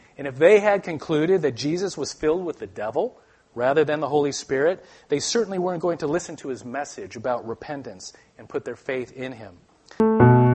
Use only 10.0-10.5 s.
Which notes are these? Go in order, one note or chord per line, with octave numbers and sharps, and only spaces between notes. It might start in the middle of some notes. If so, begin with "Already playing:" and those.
Already playing: A3
B2